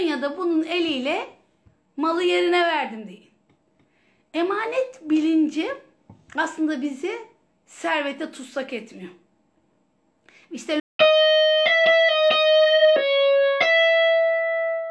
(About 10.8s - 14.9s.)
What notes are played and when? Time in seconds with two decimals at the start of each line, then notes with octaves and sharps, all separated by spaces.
11.00 D#5
11.66 E5
11.86 E5
12.08 D#5
12.31 D#5
12.96 C#5
13.60 E5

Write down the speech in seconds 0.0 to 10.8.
ya da bunun eliyle malı yerine verdim deyin. Emanet bilinci aslında bizi servete tutsak etmiyor. İşte